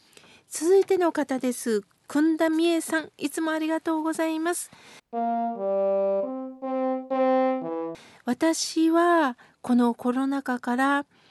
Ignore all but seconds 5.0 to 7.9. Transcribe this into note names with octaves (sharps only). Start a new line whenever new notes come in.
A#3
G3
C4
C4
C4
E3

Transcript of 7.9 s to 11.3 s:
私はこのコロナ禍から